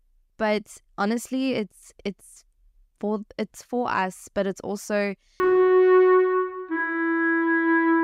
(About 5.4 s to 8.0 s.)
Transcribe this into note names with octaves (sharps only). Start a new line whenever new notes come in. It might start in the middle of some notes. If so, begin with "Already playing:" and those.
Already playing: F#4
E4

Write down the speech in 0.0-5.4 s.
but honestly, it's it's for it's for us, but it's also